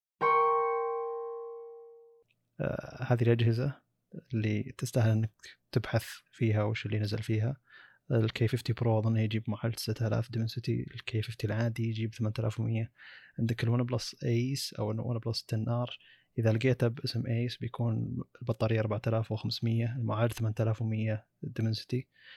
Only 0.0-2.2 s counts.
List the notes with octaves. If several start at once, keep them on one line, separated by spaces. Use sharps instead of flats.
A#4 G5 C6 C#6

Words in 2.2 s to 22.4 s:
آه هذه الأجهزة اللي تستاهل إنك تبحث فيها وش اللي نزل فيها. ال K 50 Pro أظن يجيب معالج 6000 Dimensity ال K 50 العادي يجيب 8100 عندك ال OnePlus Ace أو ال OnePlus 10 R إذا لقيته باسم Ace بيكون البطارية 4500 المعالج 8100 Dimensity